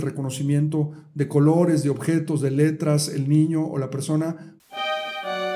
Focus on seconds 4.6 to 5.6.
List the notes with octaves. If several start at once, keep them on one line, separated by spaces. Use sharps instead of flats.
D#5 G5
F#3 D5 F#5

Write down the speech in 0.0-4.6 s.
reconocimiento de colores, de objetos, de letras, el niño o la persona